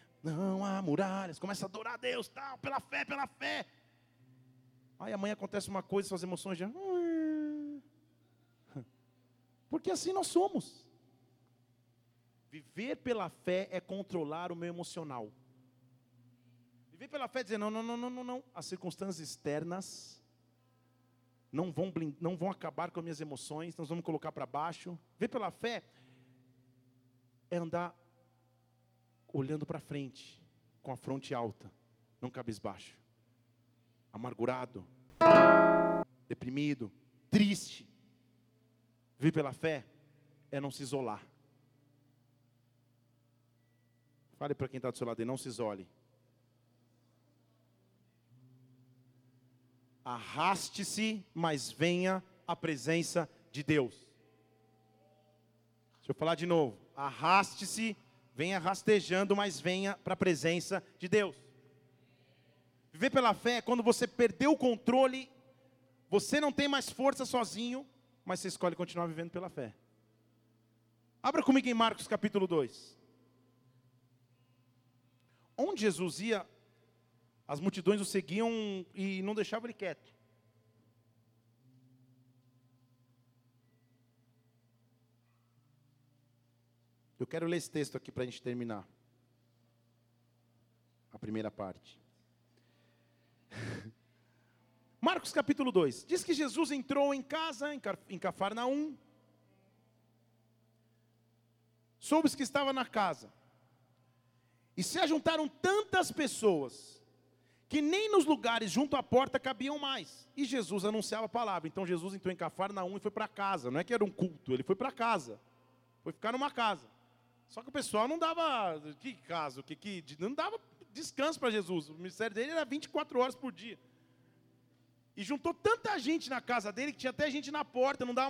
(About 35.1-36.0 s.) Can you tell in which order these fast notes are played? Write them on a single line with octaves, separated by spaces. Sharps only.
E4 F3 G#3 C#4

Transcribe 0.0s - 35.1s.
não há muralhas, começa a adorar a Deus, tal, pela fé, pela fé. Aí amanhã acontece uma coisa, suas emoções já. Porque assim nós somos. Viver pela fé é controlar o meu emocional. Viver pela fé é dizer, não, não, não, não, não, não. As circunstâncias externas não vão, não vão acabar com as minhas emoções, nós vamos colocar para baixo. Viver pela fé é andar olhando para frente, com a fronte alta, não cabisbaixo. Amargurado,